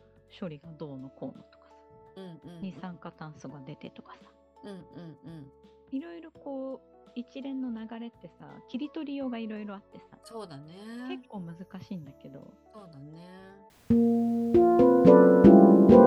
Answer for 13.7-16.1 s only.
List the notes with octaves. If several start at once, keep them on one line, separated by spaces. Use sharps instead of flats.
A#3
F4
C4 B4
F#3 C4 C#4 A4 B4 D5
G3 G#3 C#4 E4 F4 G4
A#3 G4 B4 C5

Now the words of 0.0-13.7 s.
処理がどうのこうのとかさうんうん二酸化炭素が出てとかさうんうんうん。いろいろこう一連の流れってさ切り取りようがいろいろあってさそうだね。結構難しいんだけどそうだね。